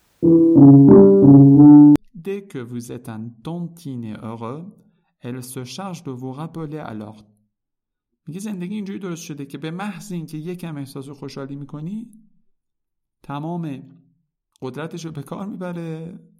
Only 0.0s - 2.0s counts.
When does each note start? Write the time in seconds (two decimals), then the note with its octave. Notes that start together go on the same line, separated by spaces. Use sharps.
0.22 E3
0.55 C#3
0.88 G3
1.22 C#3
1.54 D3